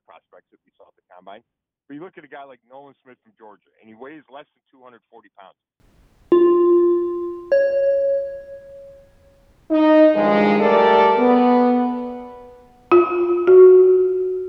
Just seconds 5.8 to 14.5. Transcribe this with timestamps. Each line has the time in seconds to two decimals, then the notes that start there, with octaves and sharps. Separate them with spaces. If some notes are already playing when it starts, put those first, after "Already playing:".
6.32 F4
7.52 C#5
9.71 D#4
10.15 G2 D#3 F3 G#3
10.60 G3 A3 G4 A4 A#4 D5
11.19 B3
12.92 F4
13.47 F#4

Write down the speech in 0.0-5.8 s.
prospects that we saw at the combine, but you look at a guy like Nolan Smith from Georgia, and he weighs less than 240 pounds,